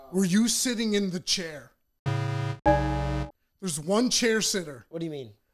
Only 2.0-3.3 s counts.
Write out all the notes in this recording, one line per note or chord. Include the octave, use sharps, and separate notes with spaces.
A2 C#3
B1 C#3 D#4 D5 G#5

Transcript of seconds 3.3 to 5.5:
There's one chair sitter. What do you mean?